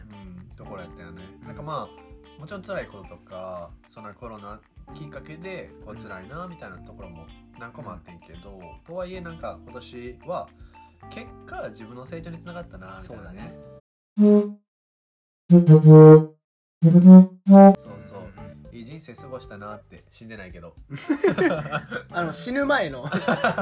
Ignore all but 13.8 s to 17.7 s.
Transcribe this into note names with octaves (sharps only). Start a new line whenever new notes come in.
G#3
F3
D#3
D#3
E3
F3
F#3
G3